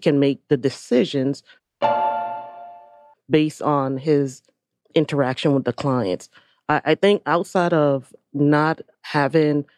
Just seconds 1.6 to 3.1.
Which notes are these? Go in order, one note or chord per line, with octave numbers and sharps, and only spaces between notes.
D5 F5 A5